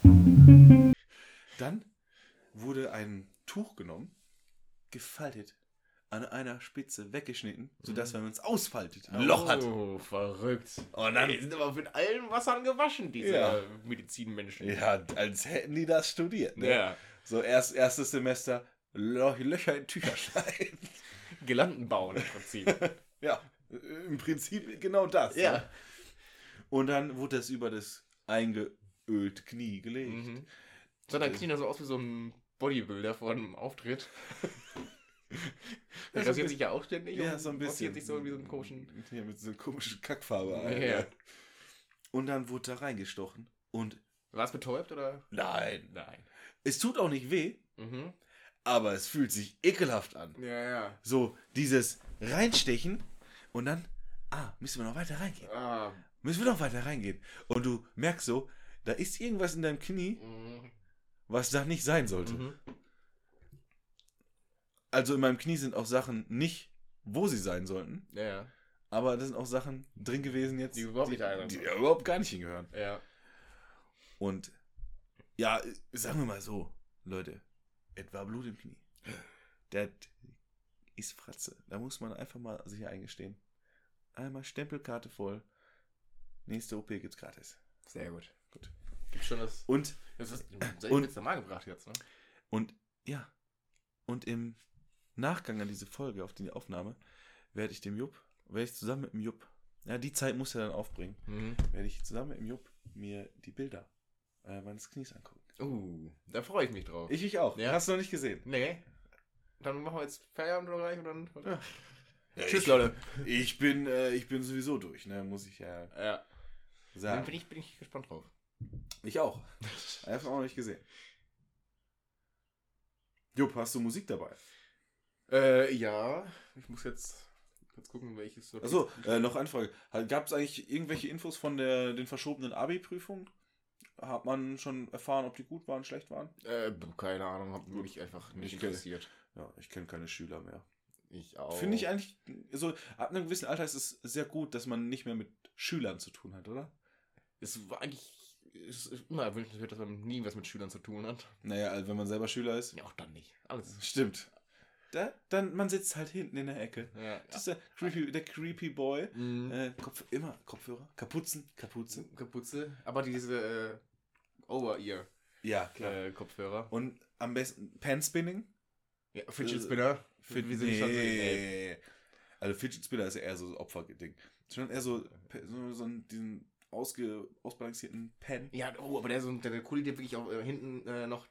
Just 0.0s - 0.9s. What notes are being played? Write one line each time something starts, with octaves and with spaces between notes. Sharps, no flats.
F2 C#4
C4
C#3
C#4
C4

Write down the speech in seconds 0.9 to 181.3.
dann wurde ein Tuch genommen, gefaltet, an einer Spitze weggeschnitten, sodass, Mhm. wenn man es ausfaltet, ein Loch hat. Oh, verrückt. Und Die dann, sind aber mit allen Wassern gewaschen, diese Ja. Medizinmenschen. ja, als hätten die das studiert. Ne? Ja. So erst, erstes Semester, Löcher in Tücher schneiden. Gelanden bauen im Prinzip. ja, im Prinzip genau das. ja. ne? Und dann wurde das über das eingeölte Knie gelegt. Mhm. So, dann Knie so aus wie so ein Bodybuilder vor einem Auftritt. Der ein rasiert sich ja auch ständig Ja, und so ein bisschen. rasiert sich so wie so einen komischen... Ja, mit so einer komischen Kackfarbe. Ja. Alter. Und dann wurde da reingestochen. Und War es betäubt oder? nein, Nein. Es tut auch nicht weh, Mhm. aber es fühlt sich ekelhaft an. Ja, ja. So, dieses Reinstechen und dann, ah, müssen wir noch weiter reingehen. Ah. Müssen wir noch weiter reingehen. Und du merkst so, da ist irgendwas in deinem Knie, Mhm. was da nicht sein sollte. Mhm. Also in meinem Knie sind auch Sachen nicht, wo sie sein sollten. Ja, ja. Aber da sind auch Sachen drin gewesen jetzt, Die überhaupt nicht die, rein- die ja überhaupt gar nicht hingehören. Ja. Und ja, sagen wir mal so, Leute, etwa Blut im Knie. Das ist Fratze. Da muss man einfach mal sich eingestehen. Einmal Stempelkarte voll. Nächste OP gibt's gratis. Sehr gut. Gut. Gibt schon das. Und, Das ist Und- und normal gebracht jetzt, ne? und, ja. Und im Nachgang an diese Folge, auf die Aufnahme, werde ich dem Jupp, werde ich zusammen mit dem Jupp, ja, die Zeit muss er dann aufbringen, Mhm. werde ich zusammen mit dem Jupp mir die Bilder äh, meines Knies angucken. Uh, da freue ich mich drauf. Ich, ich auch. Ja. Hast du noch nicht gesehen? Nee. Dann machen wir jetzt Feierabend oder gleich und dann. Ja. Tschüss, ich, Leute. Ich bin, äh, ich bin sowieso durch, ne? Muss ich ja Ja. Dann sagen. bin ich, bin ich gespannt drauf. Ich auch. Einfach auch noch nicht gesehen. Jupp, hast du Musik dabei? Äh, ja. Ich muss jetzt kurz gucken, welches. so- Achso, äh, noch eine Frage. Gab es eigentlich irgendwelche Infos von der, den verschobenen Abi-Prüfungen? Hat man schon erfahren, ob die gut waren, schlecht waren? Äh, keine Ahnung, hat mich einfach nicht Ich kenn- interessiert. Ja, ich kenne keine Schüler mehr. Ich auch. Finde ich eigentlich, so ab einem gewissen Alter ist es sehr gut, dass man nicht mehr mit Schülern zu tun hat, oder? Es war eigentlich. Es ist immer erwünschenswert, dass man nie was mit Schülern zu tun hat. Naja, also wenn man selber Schüler ist. Ja, auch dann nicht. Alles. Stimmt. Da, dann, man sitzt halt hinten in der Ecke. Ja. Das ist der creepy, der creepy Boy. Mhm. Äh, Kopf, immer Kopfhörer, Kapuzen, Kapuze. Kapuze. Aber diese äh, Over-Ear Ja, klar. äh, Kopfhörer. Und am besten Penspinning. Ja, Fidget Äh, Spinner. Fit, Wie sind die schon so- nee. Also Fidget Spinner ist ja eher so Opferding. Schon eher so, so, so einen, diesen ausge, ausbalancierten Pen. Ja, oh, aber der, so, der, der coole, der wirklich auch äh, hinten äh, noch